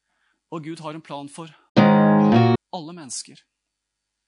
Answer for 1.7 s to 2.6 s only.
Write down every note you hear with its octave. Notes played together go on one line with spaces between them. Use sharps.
G#2 D#3 G#3 C#4
A#2 A#3 F#4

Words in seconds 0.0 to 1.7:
Og Gud har en plan for